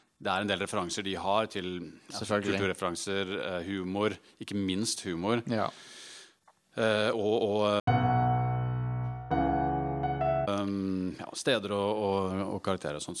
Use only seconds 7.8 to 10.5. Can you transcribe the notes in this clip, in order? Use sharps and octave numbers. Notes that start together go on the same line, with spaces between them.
B1 B2 F#5
C#2 C#3 E3 F#5
F#5
E5